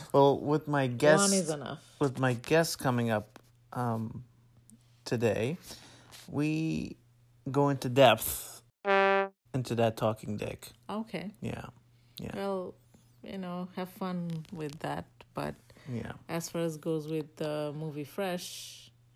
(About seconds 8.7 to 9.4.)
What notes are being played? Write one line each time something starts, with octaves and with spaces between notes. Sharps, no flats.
G3